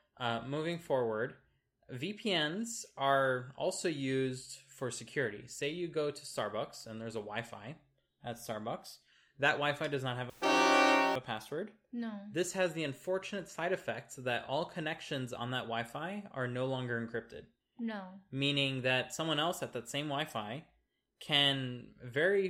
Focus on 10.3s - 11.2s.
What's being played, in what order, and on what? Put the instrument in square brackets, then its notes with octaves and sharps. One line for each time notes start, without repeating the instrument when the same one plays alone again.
[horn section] F3 C#4 D#4 E4 F#4 G4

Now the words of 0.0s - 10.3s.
uh, moving forward, VPNs are also used for security. Say you go to Starbucks and there's a Wi-Fi at Starbucks. That Wi-Fi does not have